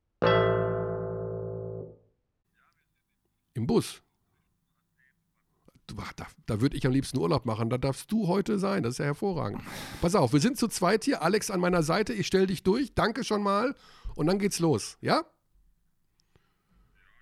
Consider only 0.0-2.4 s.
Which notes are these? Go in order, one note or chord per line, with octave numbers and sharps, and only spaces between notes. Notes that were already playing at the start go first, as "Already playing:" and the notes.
A1 F3 A3 E5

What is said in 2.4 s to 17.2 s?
Im Bus? Da, da würde ich am liebsten Urlaub machen. Da darfst du heute sein. Das ist ja hervorragend. Pass auf, wir sind zu zweit hier. Alex an meiner Seite. Ich stelle dich durch. Danke schon mal. Und dann geht's los. Ja?